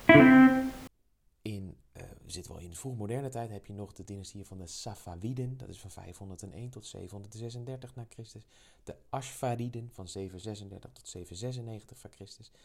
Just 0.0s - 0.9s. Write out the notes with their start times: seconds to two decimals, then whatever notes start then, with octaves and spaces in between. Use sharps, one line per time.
0.09 E4
0.14 D3
0.20 C4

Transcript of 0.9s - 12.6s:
in, uh, we wel in de vroegmoderne tijd, heb je nog de dynastie van de Safaviden, dat is van 501 tot 736 na Christus. De Ashvariden van 736 tot 796 voor Christus.